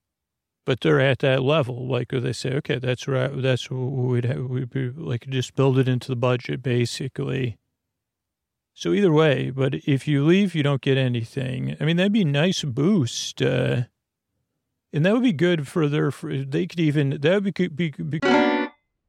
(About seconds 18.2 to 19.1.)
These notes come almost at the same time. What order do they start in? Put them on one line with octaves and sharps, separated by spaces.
C#4 F#4 B3 A#3 D4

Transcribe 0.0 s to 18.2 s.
But they're at that level. Like they say, okay, that's right. That's what we'd have, we'd be like, just build it into the budget, basically. So either way, but if you leave, you don't get anything. I mean, that'd be a nice boost. Uh, and that would be good for their, for, they could even, that would be, be,